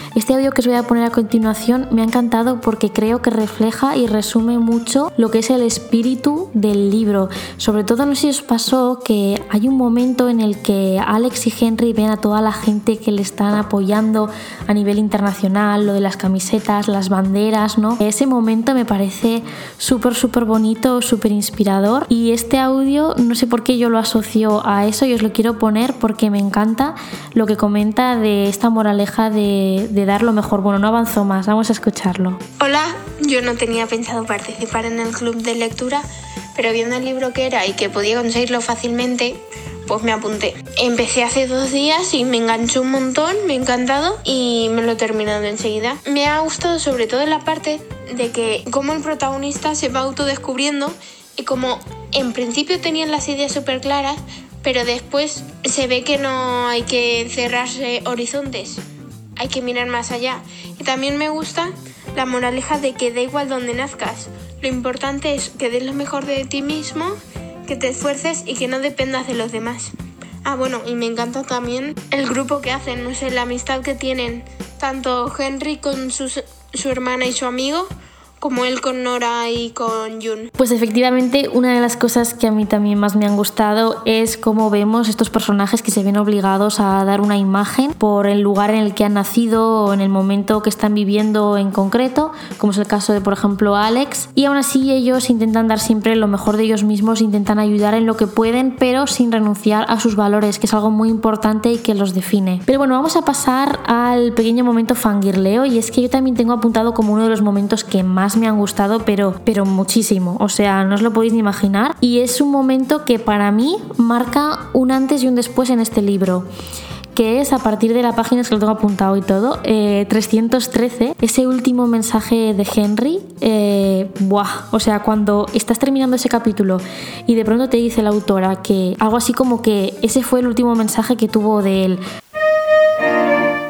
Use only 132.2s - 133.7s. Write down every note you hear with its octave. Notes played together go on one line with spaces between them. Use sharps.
D#5
D#5
D#3 A#3 D4 F4 D#5
D5